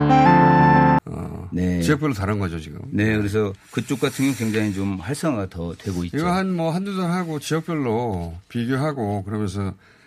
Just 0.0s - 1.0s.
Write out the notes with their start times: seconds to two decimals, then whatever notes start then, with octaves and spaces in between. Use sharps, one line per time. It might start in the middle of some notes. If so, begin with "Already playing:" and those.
Already playing: D2 D3
0.09 C4 G5
0.26 F3 A5
0.42 D3
0.59 D2
0.76 C4